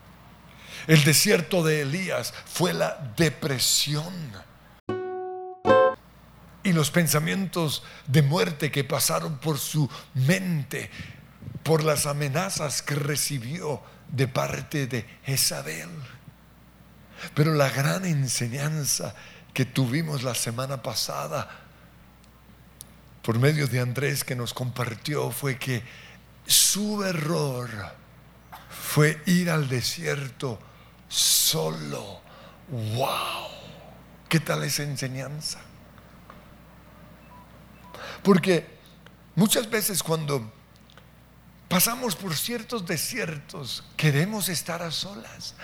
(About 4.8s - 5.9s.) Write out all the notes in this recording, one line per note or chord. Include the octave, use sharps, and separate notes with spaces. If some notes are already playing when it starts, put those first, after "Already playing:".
F#4
F#4 A4 C5